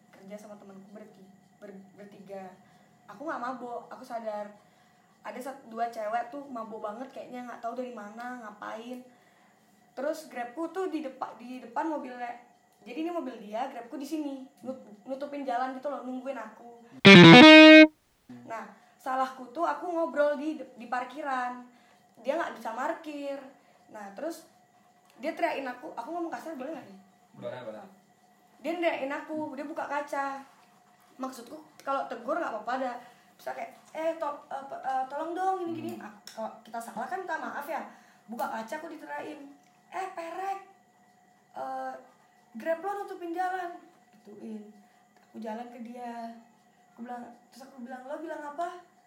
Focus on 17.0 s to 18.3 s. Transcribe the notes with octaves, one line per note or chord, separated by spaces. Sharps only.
G3
F3
E3
B3
D#4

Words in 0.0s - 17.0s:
kerja sama temanku berti ber- bertiga. Aku nggak mabok aku sadar. Ada sat- dua cewek tuh mabok banget kayaknya nggak tahu dari mana ngapain. Terus grabku tuh di depan di depan mobilnya. Jadi ini mobil dia grabku di sini. Nut- nutupin jalan gitu loh nungguin aku.